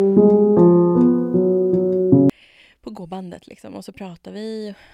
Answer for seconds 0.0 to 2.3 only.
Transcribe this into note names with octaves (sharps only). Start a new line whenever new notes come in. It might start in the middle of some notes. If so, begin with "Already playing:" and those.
Already playing: G3
G#3
F3
B3
F#3
F#3
C#3